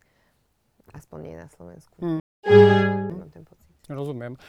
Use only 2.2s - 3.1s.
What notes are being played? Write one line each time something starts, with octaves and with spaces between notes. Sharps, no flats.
G#2 G3 G#4